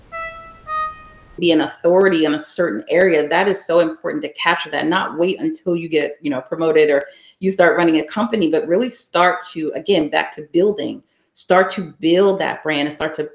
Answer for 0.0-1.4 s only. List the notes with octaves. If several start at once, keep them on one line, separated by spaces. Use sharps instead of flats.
E5
D#5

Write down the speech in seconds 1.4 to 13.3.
be an authority in a certain area, that is so important to capture that. Not wait until you get, you know, promoted or you start running a company, but really start to, again, back to building, start to build that brand and start to